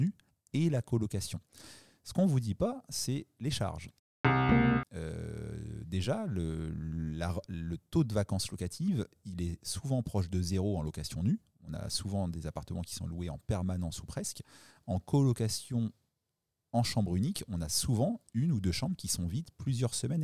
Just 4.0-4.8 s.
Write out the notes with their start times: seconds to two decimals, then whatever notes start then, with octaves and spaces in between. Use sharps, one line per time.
4.25 C2
4.49 C#2 A#3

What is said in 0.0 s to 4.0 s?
nue et la colocation. Ce qu'on ne vous dit pas, c'est les charges.